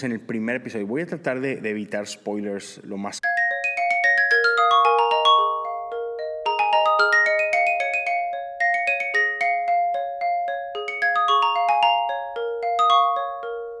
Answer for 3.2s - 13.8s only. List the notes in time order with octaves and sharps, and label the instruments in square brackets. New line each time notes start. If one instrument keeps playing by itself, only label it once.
[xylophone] F5 G#6
A#6
C#5
D#7
F5 C#7
C#7
C#5 A#6
G#6
A#4 G#6
F6
F5 D#6
C#6
A#4 G#5
A#5
D#5 A#5
C#6
G#4
F5
A#4
D#5
G#4 A#5
G#5
D#5 A#5
D#6
G#4 F6
A#6
D#5 C#7
D#7
F5 C#7
D#7
C#5 C#7
D#7
F5 C#7
C#5
F5 A#6
C#7
C#5 D#7
C#7
G#4 A#6
F5 C#7
F5
C#5
F5
C#5
G#4
C#7
F5 G#6
D#6
G#4 C#6
A#5
F5
G#5
F5 A#5
C#5
A#4
F5
D#6
F5 C#6
C#5
A#4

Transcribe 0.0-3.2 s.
es en el primer episodio, voy a tratar de evitar spoilers lo más